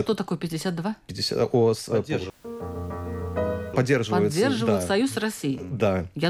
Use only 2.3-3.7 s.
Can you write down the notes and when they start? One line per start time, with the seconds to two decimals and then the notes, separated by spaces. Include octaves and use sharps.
2.44 A#3
2.60 F2
2.75 F2
2.90 F2
3.06 A#3
3.21 F2
3.36 G#2 B4 D#5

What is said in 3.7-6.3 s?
Поддерживается, Поддерживают да. Союз России? Да. Я